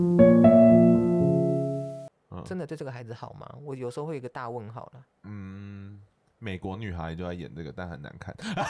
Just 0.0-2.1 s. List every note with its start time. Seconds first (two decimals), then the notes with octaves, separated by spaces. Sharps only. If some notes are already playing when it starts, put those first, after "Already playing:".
Already playing: F3
0.19 A#2 C#5
0.44 A#2 E5
0.69 F3
0.95 F3
1.20 C#3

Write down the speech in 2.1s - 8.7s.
真的对这个孩子好吗？我有时候会有一个大问号了。嗯。美国女孩就在演这个，但很难看。